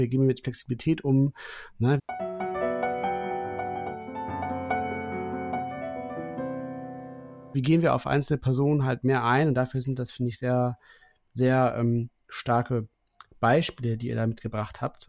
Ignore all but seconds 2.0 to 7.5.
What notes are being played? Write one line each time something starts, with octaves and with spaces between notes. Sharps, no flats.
F#5
F#3 E5
F#3 F#5
D5
B3 E5
B3 F#5
F#3 G5
F#3
G5
G2
F#5
F#3
G5
A3 F#5
C4
A5
F#2 A5
F#5
C4
A3 F#5
A3
F#3
C4
C3 F#5
C3 D5
E5
B3
D5
E3
C3 C5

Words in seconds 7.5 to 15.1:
Wie gehen wir auf einzelne Personen halt mehr ein? Und dafür sind das, finde ich, sehr, sehr ähm, starke Beispiele, die ihr da mitgebracht habt.